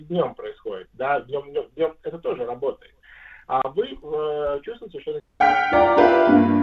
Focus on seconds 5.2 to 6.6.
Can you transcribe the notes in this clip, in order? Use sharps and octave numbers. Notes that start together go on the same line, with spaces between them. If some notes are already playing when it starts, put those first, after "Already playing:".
F#5 G5 F6 B6
F4 D5 A#5
F4 G4 B4 E5 F5
G2 A#3